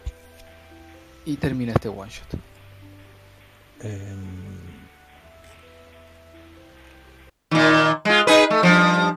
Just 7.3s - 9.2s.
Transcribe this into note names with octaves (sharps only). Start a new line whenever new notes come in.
A#2 D#3
G#3 F4
D#4 G#4 B4
A3
G2 B2 F3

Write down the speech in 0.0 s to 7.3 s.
Y termina este one shot. Em,